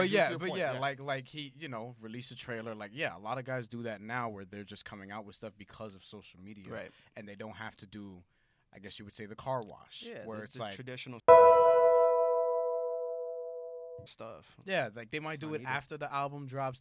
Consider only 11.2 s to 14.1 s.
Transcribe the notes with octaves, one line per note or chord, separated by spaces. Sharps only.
B4 E5 B5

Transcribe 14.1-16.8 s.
stuff. yeah, like they might It's do it needed. after the album drops.